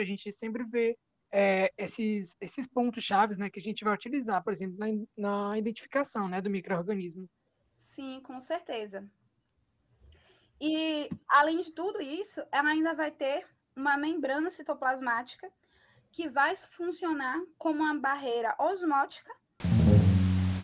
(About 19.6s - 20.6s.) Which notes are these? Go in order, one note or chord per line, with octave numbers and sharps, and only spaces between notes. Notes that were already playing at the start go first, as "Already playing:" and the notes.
F2
A2
E2
G#2
F#2